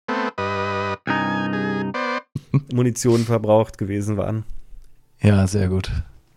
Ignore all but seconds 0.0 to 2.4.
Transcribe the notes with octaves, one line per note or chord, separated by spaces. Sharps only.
A3 B3 C4
G2 B4 D#5
C2 G2 D#4 G#5
G#4
B3 C5 D5